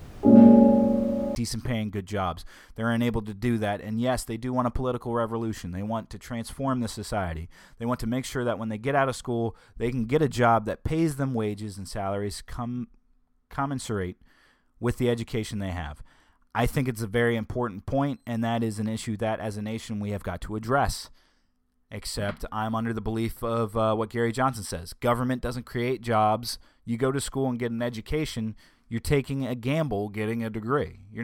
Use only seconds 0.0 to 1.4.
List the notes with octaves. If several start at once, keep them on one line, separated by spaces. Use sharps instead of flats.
A#2 G#3 C#4 G#4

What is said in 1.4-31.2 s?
decent paying good jobs. They're unable to do that. And yes, they do want a political revolution. They want to transform the society. They want to make sure that when they get out of school, they can get a job that pays them wages and salaries come commensurate with the education they have. I think it's a very important point, and that is an issue that as a nation we have got to address. Except I'm under the belief of uh, what Gary Johnson says government doesn't create jobs. You go to school and get an education, you're taking a gamble getting a degree. You're